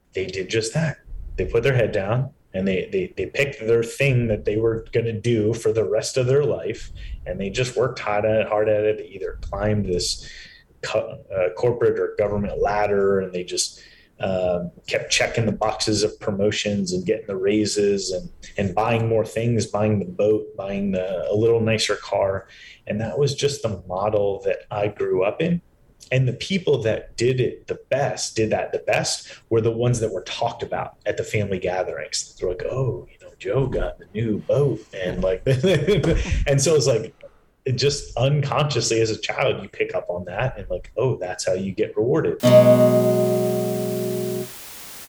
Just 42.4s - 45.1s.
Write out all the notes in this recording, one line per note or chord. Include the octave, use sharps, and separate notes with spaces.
B2 F#3 G#3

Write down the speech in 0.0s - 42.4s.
they did just that. They put their head down and they, they, they picked their thing that they were going to do for the rest of their life. And they just worked hard at, it hard at it, either climbed this, co- uh, corporate or government ladder, and they just um, kept checking the boxes of promotions and getting the raises and and buying more things, buying the boat, buying the, a little nicer car, and that was just the model that I grew up in. And the people that did it the best, did that the best, were the ones that were talked about at the family gatherings. They're like, "Oh, you know, Joe got the new boat," and like, and so it's like just unconsciously as a child you pick up on that and like oh that's how you get rewarded.